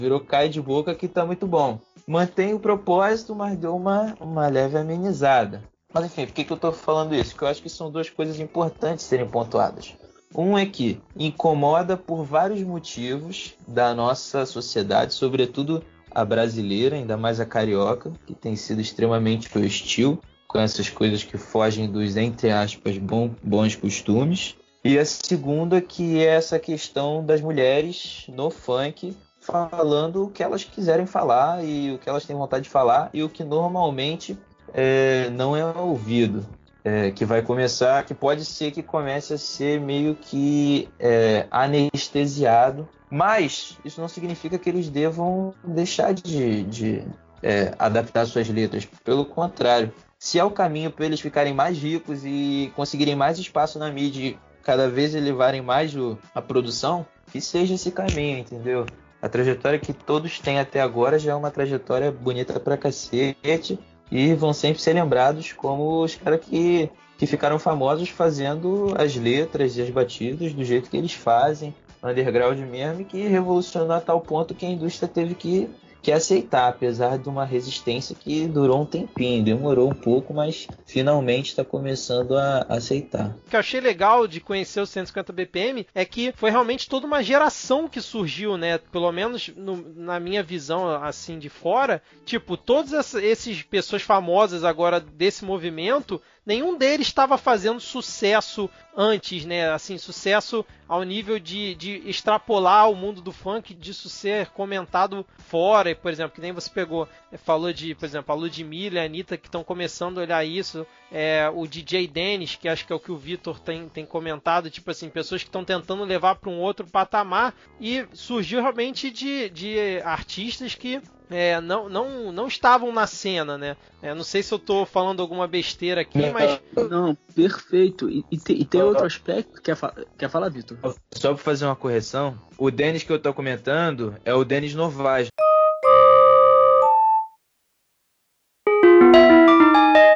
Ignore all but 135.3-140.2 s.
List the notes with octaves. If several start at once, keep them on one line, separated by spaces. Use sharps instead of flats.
D#5 D#6
C5 D5 C6 D6 D#6
A5
G#4
F4
B3
E5
E4
D6
D#4
G#5
D#5